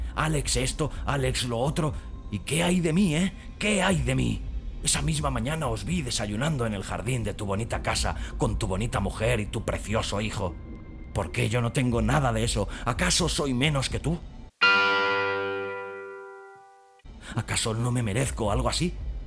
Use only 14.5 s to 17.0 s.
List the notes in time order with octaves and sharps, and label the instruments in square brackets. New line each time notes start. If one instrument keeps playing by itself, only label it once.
[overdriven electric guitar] G4 B4 [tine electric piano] F6